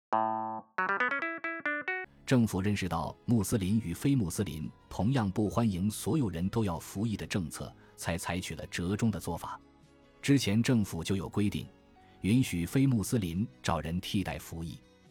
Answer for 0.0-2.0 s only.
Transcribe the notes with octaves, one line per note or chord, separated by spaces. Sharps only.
A2
F#3
G3
B3
C#4
E4
E4
D4
F#4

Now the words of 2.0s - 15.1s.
政府认识到穆斯林与非穆斯林同样不欢迎所有人都要服役的政策，才采取了折中的做法。之前政府就有规定，允许非穆斯林找人替代服役。